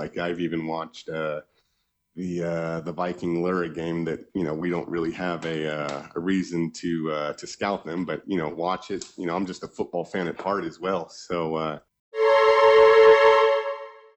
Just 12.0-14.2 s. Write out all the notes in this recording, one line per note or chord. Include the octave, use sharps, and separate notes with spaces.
A4 C#5 A#5 C6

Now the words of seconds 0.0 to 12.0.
Like I've even watched uh, the uh, the Viking Lura game. That you know we don't really have a uh, a reason to uh, to scout them, but you know watch it. You know I'm just a football fan at heart as well. So uh,